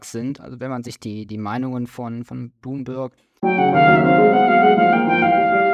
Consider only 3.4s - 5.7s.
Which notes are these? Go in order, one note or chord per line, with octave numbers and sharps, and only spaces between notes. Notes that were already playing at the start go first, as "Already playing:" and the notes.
F#3 G5
C#3 F#5
D#2 F5
F#3
E5
C4 F5
G#3
B3 F#5
F#3 F5
G#3 F#5
F3 F5
A#3 G5
F3 G5
C2 F5
G3
G3